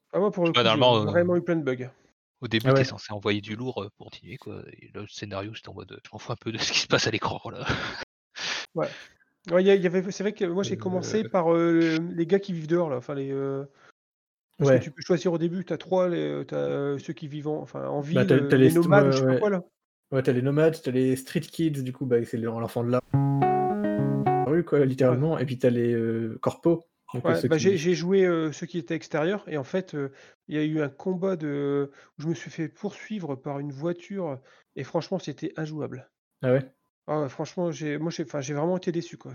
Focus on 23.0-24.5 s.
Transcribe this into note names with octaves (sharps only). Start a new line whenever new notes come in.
C#3
G#3 F#4
G#3
D#4
C#3
C#3 F#4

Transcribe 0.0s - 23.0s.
ah, moi, pour le coup, j'ai vraiment eu plein de bugs. Au début, Ah ouais. t'es censé envoyer du lourd euh, pour continuer, quoi. Et le scénario, j'étais en mode, euh, je m'en fous un peu de ce qui se passe à l'écran, là. Ouais, il y avait, c'est vrai que moi j'ai Euh, commencé par euh, les gars qui vivent dehors là, enfin les. euh, parce Ouais. que tu peux choisir au début, t'as trois, les, t'as euh, ceux qui vivent en, enfin, en ville, Bah, t'as- euh, t'as les les- nomades, ouais, je sais pas ouais. quoi là. Ouais, t'as les nomades, t'as les street kids, du coup, bah, c'est l'enfant de la